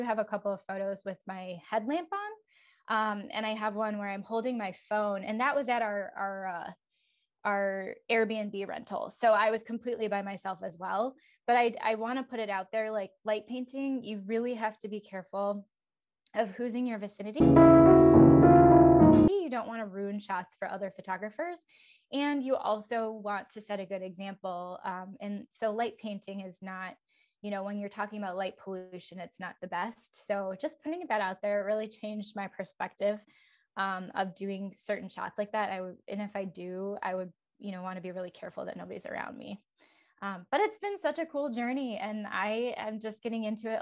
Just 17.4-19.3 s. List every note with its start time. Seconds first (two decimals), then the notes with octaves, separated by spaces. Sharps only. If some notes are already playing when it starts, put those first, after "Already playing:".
Already playing: D#2 C#3 E3
17.56 E4
17.86 F#4
18.13 D#2 C#3 E3
18.43 F4
18.71 E4
19.00 A#1 G#2 F3 D#4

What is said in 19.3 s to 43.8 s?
You don't want to ruin shots for other photographers. And you also want to set a good example. Um, and so light painting is not, you know, when you're talking about light pollution, it's not the best. So just putting that out there really changed my perspective um, of doing certain shots like that. I would, and if I do, I would, you know, want to be really careful that nobody's around me. Um, but it's been such a cool journey, and I am just getting into it